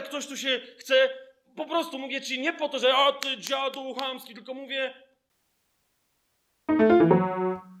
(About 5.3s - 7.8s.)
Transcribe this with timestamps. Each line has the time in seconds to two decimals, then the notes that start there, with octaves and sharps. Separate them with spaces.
6.69 D#4
6.79 A3
6.90 F4
7.00 E3
7.11 F#3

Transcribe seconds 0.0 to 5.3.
ktoś tu się chce, po prostu mówię ci nie po to, że o ty dziadu chamski, tylko mówię,